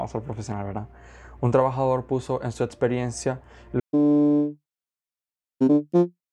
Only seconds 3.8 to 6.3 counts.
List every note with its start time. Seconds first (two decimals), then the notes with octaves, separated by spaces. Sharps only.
3.93 D3
5.61 C3
5.69 D3
5.94 F3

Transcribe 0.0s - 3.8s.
a ser profesional, ¿verdad? Un trabajador puso en su experiencia el